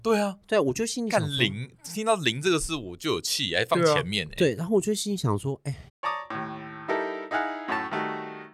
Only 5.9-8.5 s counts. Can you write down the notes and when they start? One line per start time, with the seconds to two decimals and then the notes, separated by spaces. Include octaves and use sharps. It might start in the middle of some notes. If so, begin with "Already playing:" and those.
6.03 C#5 D5 A5 A#5 D6 D#6
6.30 D#2 A2
6.88 G3 D#4 E4 G4 A4 A#4
7.31 D#4 E4 G#4 F5 F#5 G#5
7.68 F#2 A2 A3 C#5 A5
7.91 D#3 G3 A3 D#4 F#4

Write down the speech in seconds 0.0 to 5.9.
对啊，对，我就心里看零，听到零这个字我就有气，还放前面。对，然后我就心里想说，哎，